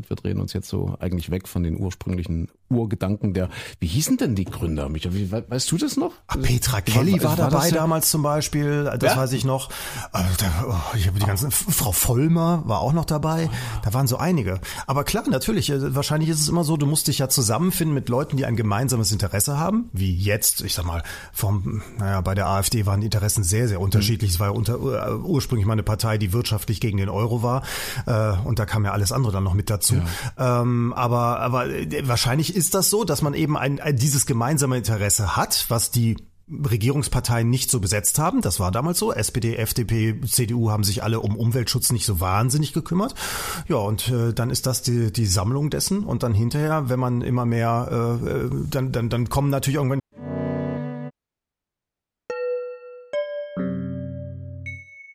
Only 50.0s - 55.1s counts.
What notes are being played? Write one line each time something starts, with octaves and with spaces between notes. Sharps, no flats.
F#2 D3 B3
B4
D5
F#2 C3
C#7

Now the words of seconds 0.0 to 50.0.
hat, wir drehen uns jetzt so eigentlich weg von den ursprünglichen Urgedanken der, wie hießen denn die Gründer, Micha? Wie, we- weißt du das noch? Ah, Petra Kelly war, dabei das ja- damals zum Beispiel, das Ja? weiß ich noch. Äh, oh, ich habe die ganzen Frau Vollmer war auch noch dabei. Da waren so einige. Aber klar, natürlich, äh, wahrscheinlich ist es immer so, du musst dich ja zusammenfinden mit Leuten, die ein gemeinsames Interesse haben, wie jetzt, ich sag mal, vom naja, bei der AfD waren die Interessen sehr sehr unterschiedlich. Es war ja unter, äh, ursprünglich mal eine Partei, die wirtschaftlich gegen den Euro war äh, und da kam ja alles andere dann noch mit dazu. Ähm, aber aber äh, wahrscheinlich ist das so, dass man eben ein, ein dieses gemeinsame Interesse hat, was die Regierungsparteien nicht so besetzt haben. Das war damals so. SPD, FDP, CDU haben sich alle um Umweltschutz nicht so wahnsinnig gekümmert. Ja, und äh, dann ist das die, die Sammlung dessen. Und dann hinterher, wenn man immer mehr, äh, äh, dann, dann, dann kommen natürlich irgendwann